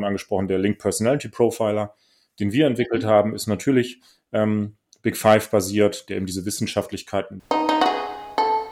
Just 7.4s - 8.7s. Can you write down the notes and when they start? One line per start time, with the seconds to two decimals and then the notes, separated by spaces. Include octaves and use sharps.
7.51 D#4
7.69 D#4
7.81 F#4
7.86 G#4
8.38 A4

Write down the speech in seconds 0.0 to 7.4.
angesprochen, der Link Personality Profiler, den wir entwickelt haben, ist natürlich ähm, Big Five basiert, der eben diese Wissenschaftlichkeit mit